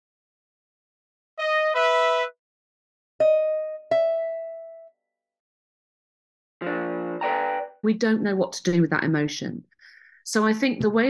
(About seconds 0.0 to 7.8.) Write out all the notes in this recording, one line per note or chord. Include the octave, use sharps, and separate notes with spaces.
D#5
B4 E5
D#5
E5
F3 D4
B4 D5 G5 A#5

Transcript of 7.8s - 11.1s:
we don't know what to do with that emotion. So I think the way